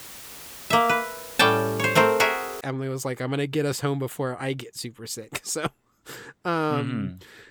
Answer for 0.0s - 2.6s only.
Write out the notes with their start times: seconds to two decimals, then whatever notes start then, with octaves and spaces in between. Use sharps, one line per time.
0.70 A#3 E5
0.89 B4
1.39 A2 G3 C#4 G5 A5
1.80 C5 C#5
1.95 A3 C4 A#4 C5
2.20 F#4 G#4 A#4 E5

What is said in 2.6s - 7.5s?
emily was like i'm gonna get us home before i get super sick so um Mhm.